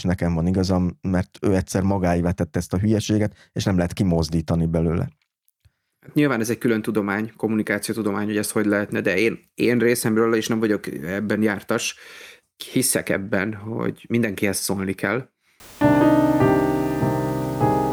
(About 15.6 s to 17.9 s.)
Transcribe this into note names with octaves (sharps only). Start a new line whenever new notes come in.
C2 C3 D#3 D4
D#4
C2 C3 D#3 G4
C2 C3 D#3
C2 C3 D#3 G#4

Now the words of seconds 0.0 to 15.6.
nekem van igazam, mert ő egyszer magáévá tette ezt a hülyeséget, és nem lehet kimozdítani belőle. Nyilván ez egy külön tudomány, kommunikációtudomány, hogy ezt hogy lehetne, de én, én részemről, és nem vagyok ebben jártas, hiszek ebben, hogy mindenkihez szólni kell,